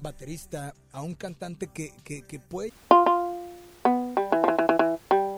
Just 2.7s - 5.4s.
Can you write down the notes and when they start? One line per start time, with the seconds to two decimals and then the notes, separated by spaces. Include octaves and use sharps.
2.91 F4
3.06 F4
3.85 B3
4.17 G3
4.32 E3
4.44 F3
4.48 E3
4.58 E3
4.69 E3
4.79 E3
5.11 G3